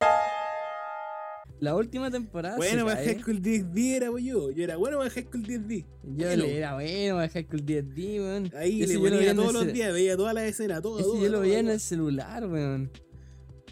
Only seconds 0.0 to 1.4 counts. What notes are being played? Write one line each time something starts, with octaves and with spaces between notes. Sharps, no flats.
D#5 F5 G#5 A5